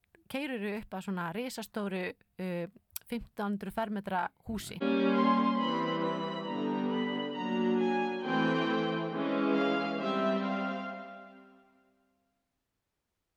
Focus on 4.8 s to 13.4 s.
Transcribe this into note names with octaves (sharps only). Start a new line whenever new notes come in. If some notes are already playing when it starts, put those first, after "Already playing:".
Already playing: G3 A#3 C#4
C6
E3 G3 C4 B5
B5
D3 G3 B3 D4 A#5
B5
F#3 A#3 D4 A#5
G#5
E3 A3 C4 G5
E3 G#3 C#4
F5
G3 C4 E5
F5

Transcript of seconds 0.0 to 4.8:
keirur þú upp að svona risastóru uh, 1500 fermetra húsi.